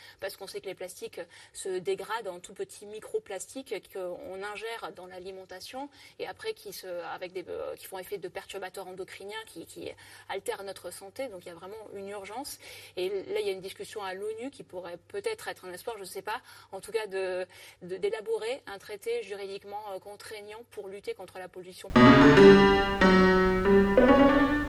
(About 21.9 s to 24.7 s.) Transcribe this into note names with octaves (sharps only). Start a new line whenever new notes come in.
B2
C#3
D3
G3
F#3
G3
B3
C#4
C#4
D4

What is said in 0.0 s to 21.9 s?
parce qu'on sait que les plastiques se dégradent en tout petits microplastiques qu'on ingère dans l'alimentation et après qui, se, avec des, euh, qui font effet de perturbateurs endocriniens qui altèrent notre santé. Donc il y a vraiment une urgence. Et là, il y a une discussion à l'ONU qui pourrait peut-être être un espoir, je ne sais pas, en tout cas d'élaborer de, un traité juridiquement euh, contraignant pour lutter contre la pollution